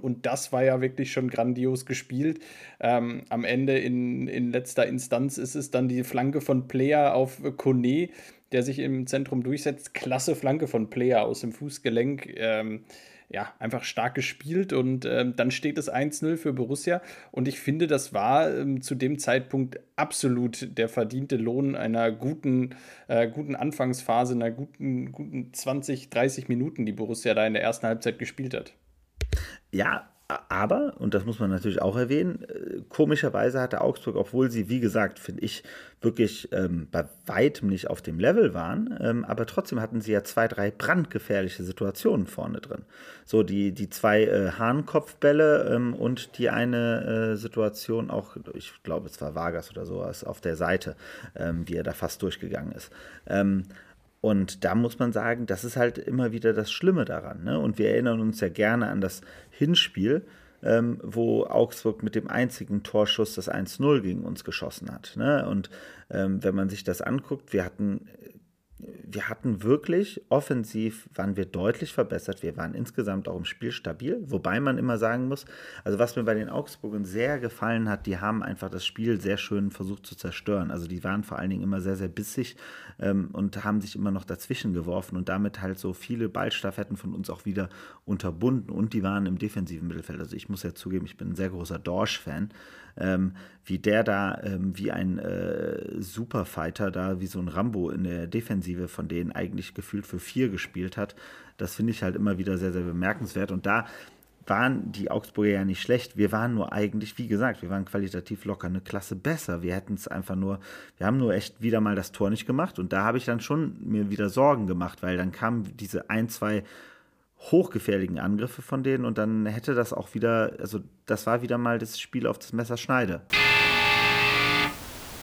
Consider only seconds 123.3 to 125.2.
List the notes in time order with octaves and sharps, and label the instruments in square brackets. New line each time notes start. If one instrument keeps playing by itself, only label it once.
[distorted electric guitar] D4 G#4